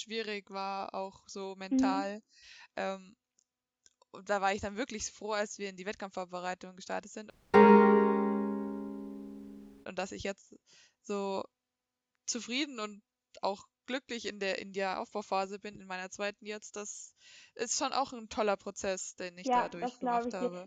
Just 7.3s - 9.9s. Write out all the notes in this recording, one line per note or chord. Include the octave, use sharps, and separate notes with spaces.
G#3 C#4 G4 A#4